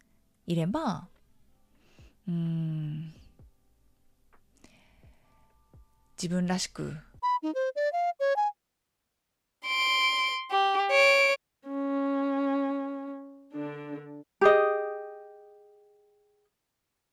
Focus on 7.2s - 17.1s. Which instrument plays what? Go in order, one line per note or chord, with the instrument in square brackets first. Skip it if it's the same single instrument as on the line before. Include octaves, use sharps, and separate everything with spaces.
[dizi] B5
D#4
C5
D5
F5
C#5
G#5
[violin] C6 D7
G4
C#5 D7
[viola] C#4
D3 D4
[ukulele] G4 G#4 D#5